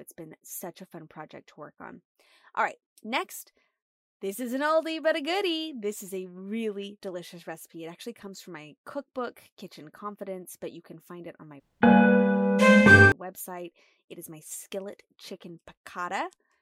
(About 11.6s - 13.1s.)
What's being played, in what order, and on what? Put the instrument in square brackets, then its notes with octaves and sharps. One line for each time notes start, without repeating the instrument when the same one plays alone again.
[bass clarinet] G3 [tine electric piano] A#3 [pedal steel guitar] B4 G#5 F#6
[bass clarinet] G#3 [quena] C5
[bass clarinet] G2 [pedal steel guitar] A3 G4 D6 [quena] G6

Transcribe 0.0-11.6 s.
It's been such a fun project to work on. All right, next, this is an oldie but a goodie. This is a really delicious recipe. It actually comes from my cookbook, Kitchen Confidence, but you can find it on my